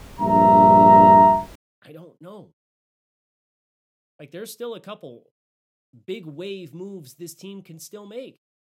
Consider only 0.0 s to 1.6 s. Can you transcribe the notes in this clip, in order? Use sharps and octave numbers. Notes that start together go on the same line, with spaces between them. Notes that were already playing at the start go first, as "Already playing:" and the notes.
A#1 G2 E5 A#5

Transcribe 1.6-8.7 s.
I don't know. Like, there's still a couple big wave moves this team can still make.